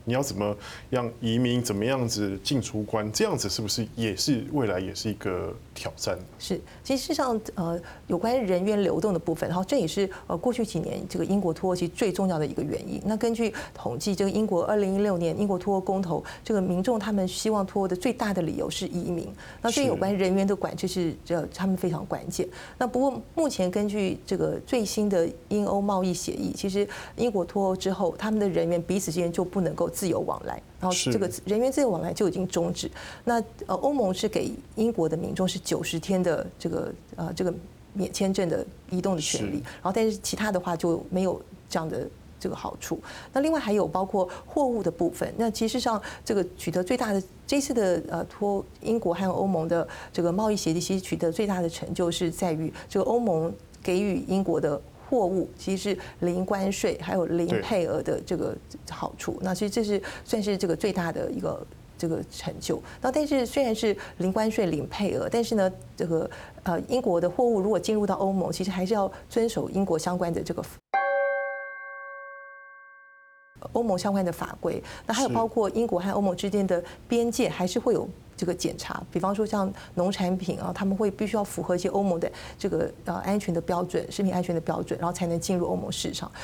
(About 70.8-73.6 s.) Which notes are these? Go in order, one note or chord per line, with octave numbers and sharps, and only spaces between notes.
C#5 G5 C#6 G6 C7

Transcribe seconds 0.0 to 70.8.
你要怎么样移民？怎么样子进出关？这样子是不是也是未来也是一个挑战？是，其实事实上，呃，有关人员流动的部分，然后这也是呃过去几年这个英国脱欧其实最重要的一个原因。那根据统计，这个英国二零一六年英国脱欧公投，这个民众他们希望脱欧的最大的理由是移民。那这有关人员的管制是这他们非常关键。那不过目前根据这个最新的英欧贸易协议，其实英国脱欧之后，他们的人员彼此之间就不能够自由往来，然后这个人员自由往来就已经终止。那呃，欧盟是给英国的民众是九十天的这个呃这个免签证的移动的权利，然后但是其他的话就没有这样的这个好处。那另外还有包括货物的部分，那其实上这个取得最大的这次的呃脱英国和欧盟的这个贸易协议，其实取得最大的成就是在于这个欧盟给予英国的。货物其实是零关税，还有零配额的这个好处。那其实这是算是这个最大的一个这个成就。那但是虽然是零关税、零配额，但是呢，这个呃英国的货物如果进入到欧盟，其实还是要遵守英国相关的这个